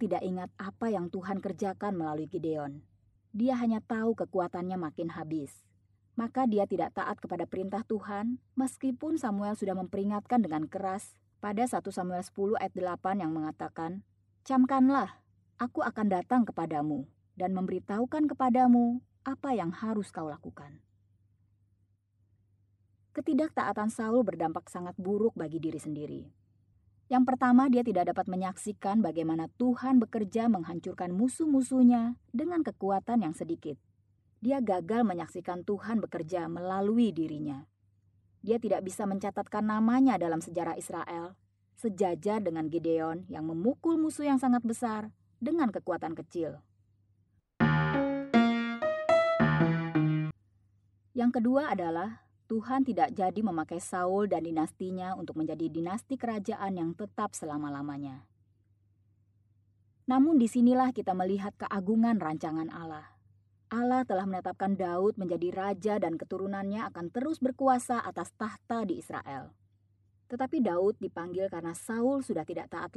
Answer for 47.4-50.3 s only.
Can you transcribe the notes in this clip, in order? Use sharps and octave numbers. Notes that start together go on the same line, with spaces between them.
D#2
C#4
A#3
D#5
E5
D#2
E3
D#3